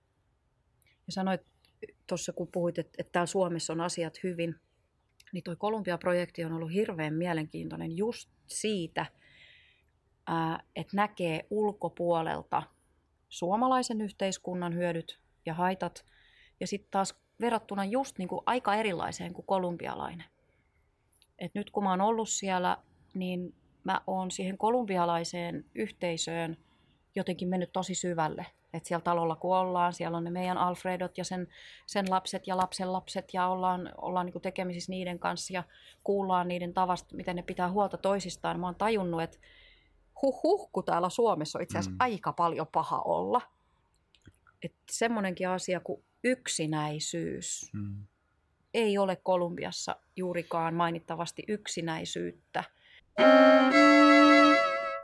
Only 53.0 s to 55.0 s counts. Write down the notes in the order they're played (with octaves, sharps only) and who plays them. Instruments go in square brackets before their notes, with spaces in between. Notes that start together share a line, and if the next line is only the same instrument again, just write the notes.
[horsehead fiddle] C4 C#4 [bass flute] D#5
[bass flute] D4 [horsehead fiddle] C#5 E5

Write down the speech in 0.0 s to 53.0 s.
Ja sanoit tuossa, kun puhuit, että, että täällä Suomessa on asiat hyvin, niin toi Kolumbia-projekti on ollut hirveän mielenkiintoinen just siitä, että näkee ulkopuolelta suomalaisen yhteiskunnan hyödyt ja haitat, ja sitten taas verrattuna just niin kuin aika erilaiseen kuin kolumbialainen. Et nyt kun mä oon ollut siellä, niin mä oon siihen kolumbialaiseen yhteisöön jotenkin mennyt tosi syvälle. Et siellä talolla kun ollaan, siellä on ne meidän Alfredot ja sen, sen lapset ja lapsen lapset ja ollaan, ollaan niin tekemisissä niiden kanssa ja kuullaan niiden tavasta, miten ne pitää huolta toisistaan. Mä oon tajunnut, että huh huh, kun täällä Suomessa on itse asiassa mm. aika paljon paha olla. Että semmoinenkin asia kuin yksinäisyys. Mm ei ole Kolumbiassa juurikaan mainittavasti yksinäisyyttä.